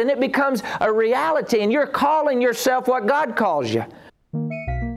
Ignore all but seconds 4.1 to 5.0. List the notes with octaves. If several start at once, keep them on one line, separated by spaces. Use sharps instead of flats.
D#3 A#3
E5 C#7 D#7
B1 B2 F5 B6
A#3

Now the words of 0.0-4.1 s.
And it becomes a reality. And you're calling yourself what God calls you.